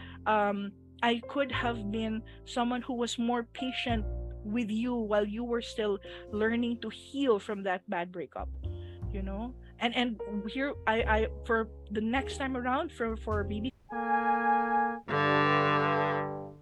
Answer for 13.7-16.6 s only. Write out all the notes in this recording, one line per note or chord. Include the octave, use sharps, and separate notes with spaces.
A#3 A4 G#5
G2 D3